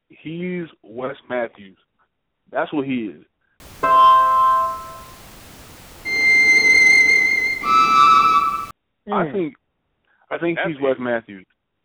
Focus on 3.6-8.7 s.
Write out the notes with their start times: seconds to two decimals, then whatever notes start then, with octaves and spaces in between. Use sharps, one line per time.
3.83 C5 E5
6.10 C7
7.65 D6 E6